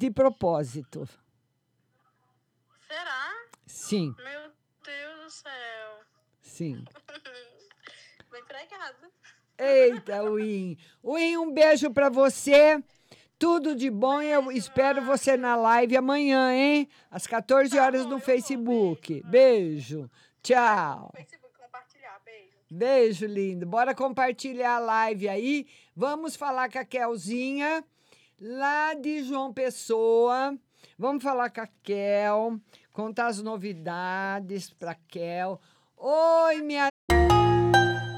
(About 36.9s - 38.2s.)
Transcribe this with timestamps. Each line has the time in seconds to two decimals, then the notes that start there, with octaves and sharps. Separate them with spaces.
37.10 D2 F3 A#3
37.30 A#2 G#4
37.74 G5